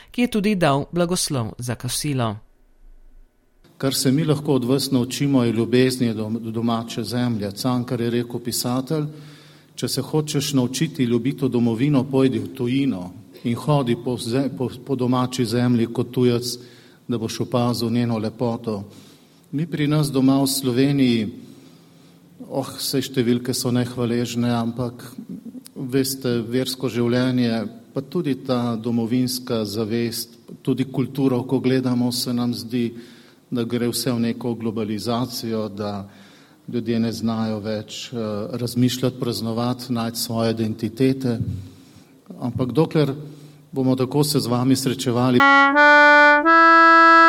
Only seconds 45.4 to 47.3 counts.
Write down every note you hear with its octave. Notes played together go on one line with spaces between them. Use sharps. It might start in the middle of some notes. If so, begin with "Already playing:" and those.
Already playing: C#4
D4
E4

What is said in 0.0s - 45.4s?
ki je tudi dal blagoslov za kosilo. Kar se mi lahko od vas naučimo, je ljubezni do domače zemlje. Cankar je rekel pisatelj, če se hočeš naučiti ljubiti domovino, pojdi v tujino in hodi po, po, po domači zemlji kot tujec, da boš opazil njeno lepoto. Mi pri nas doma v Sloveniji Oh, vse številke so nehvaležne, ampak veste, versko življenje, pa tudi ta domovinska zavest, tudi kulturo, ko gledamo, se nam zdi, da gre vse v neko globalizacijo, da ljudje ne znajo več uh, razmišljati, praznovati, najti svoje identitete. Ampak dokler bomo tako se z vami srečevali,